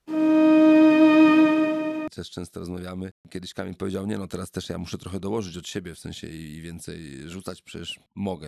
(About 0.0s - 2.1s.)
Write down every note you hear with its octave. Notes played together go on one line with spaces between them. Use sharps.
D#4 D#5